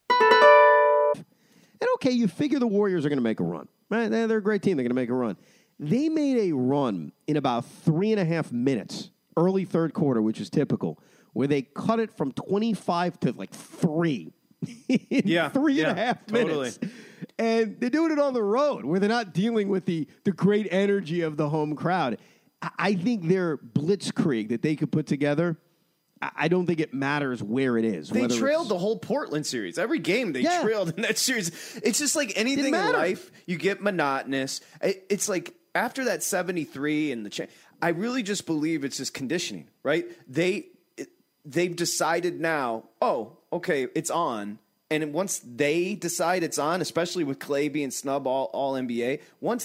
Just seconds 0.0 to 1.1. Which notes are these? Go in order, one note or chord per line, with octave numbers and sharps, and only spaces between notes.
B4
A4
B4
D5